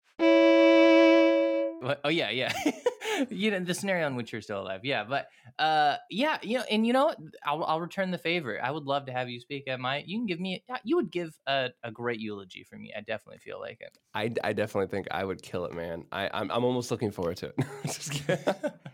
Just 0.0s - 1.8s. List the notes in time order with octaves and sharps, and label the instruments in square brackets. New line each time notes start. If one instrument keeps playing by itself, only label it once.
[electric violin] E4 [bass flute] C#5